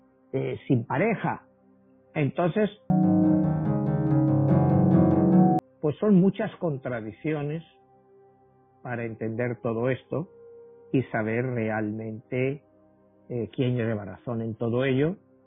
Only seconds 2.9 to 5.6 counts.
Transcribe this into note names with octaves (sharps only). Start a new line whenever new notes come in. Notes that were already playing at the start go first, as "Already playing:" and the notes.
Already playing: D#3 F#3 C#4
G#1
F#2 D#3 A3
D#2
C#3 G#3
D#2
C#3 G#3
G#1
F#2 E3 G#3 B3
G#1
F#2 E3 G#3 B3
E1
D#3 F#3 A3